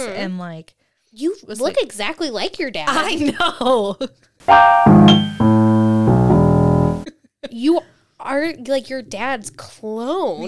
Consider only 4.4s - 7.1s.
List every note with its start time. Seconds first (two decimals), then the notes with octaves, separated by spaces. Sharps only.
4.48 F5 G5 A#5 D6 G6
4.86 G#2 D#3 F3
5.08 G7
5.40 A2
6.07 B1
6.30 E1